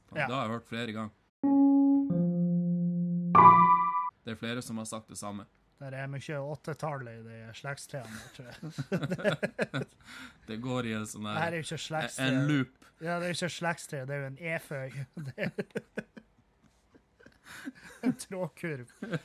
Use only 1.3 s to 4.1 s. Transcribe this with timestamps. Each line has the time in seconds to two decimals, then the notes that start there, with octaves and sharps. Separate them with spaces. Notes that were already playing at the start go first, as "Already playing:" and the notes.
1.44 C#4
2.10 F3
3.35 B5 D6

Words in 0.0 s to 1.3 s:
Ja. Det har jeg hørt flere ganger.